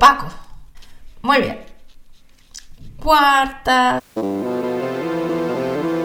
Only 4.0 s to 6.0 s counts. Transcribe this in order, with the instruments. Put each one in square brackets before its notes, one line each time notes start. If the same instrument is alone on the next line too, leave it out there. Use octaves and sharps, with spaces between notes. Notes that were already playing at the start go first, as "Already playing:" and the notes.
[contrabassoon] A2
[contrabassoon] G2 [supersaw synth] F3 B3 F4 A4 C5
[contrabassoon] B2
B2
C3
E3
E3
B2
C3
D3
E3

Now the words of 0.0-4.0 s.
paco. Muy bien. Cuarta